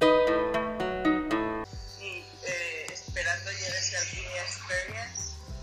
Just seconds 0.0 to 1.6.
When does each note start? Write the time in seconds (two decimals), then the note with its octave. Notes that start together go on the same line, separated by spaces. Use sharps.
0.01 D#4 B4 D#5
0.27 A2
0.54 A3
0.80 F#3
1.05 D#4
1.31 A2